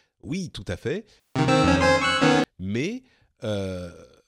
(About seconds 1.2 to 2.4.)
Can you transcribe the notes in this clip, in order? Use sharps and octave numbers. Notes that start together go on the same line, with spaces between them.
C3 D#3
D#3 C4 E6
F2 C#4
C5 G#5 C6
C#6 E6 F#6
D#3 B3 C#4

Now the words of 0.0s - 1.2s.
Oui, tout à fait,